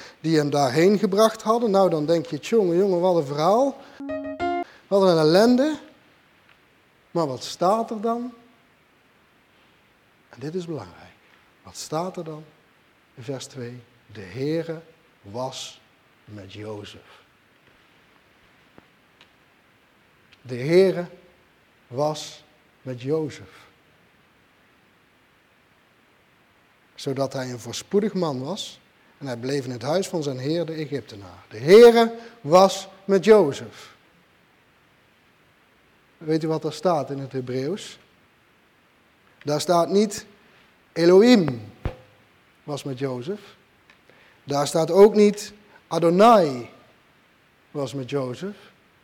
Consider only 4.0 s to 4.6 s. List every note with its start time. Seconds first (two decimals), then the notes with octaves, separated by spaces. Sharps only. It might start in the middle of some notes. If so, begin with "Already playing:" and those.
Already playing: C#4
4.09 D#5
4.24 D#5
4.39 C#4 F4 F5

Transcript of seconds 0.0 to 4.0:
die hem daarheen gebracht hadden. Nou, dan denk je, jongen, jongen, wat een verhaal,